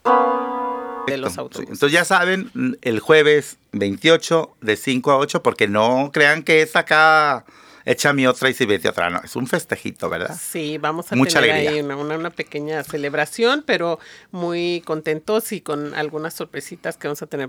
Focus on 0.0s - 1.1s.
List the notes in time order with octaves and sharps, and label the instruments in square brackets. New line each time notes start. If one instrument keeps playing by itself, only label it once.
[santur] A#3 B3 C#4 B5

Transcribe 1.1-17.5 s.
de los Sí, autobuses. Entonces ya saben, el jueves 28 de 5 a 8, porque no crean que es acá echa mi otra y si vete otra. No, es un festejito, ¿verdad? Sí, vamos a Mucha tener alegría. ahí una, una- una pequeña celebración, pero muy contentos y con algunas sorpresitas que vamos a tener